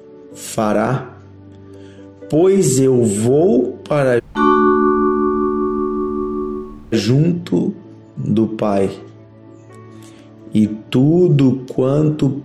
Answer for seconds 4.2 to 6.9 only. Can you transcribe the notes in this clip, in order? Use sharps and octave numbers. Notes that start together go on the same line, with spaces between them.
A3 D4 F#4 C#6 D6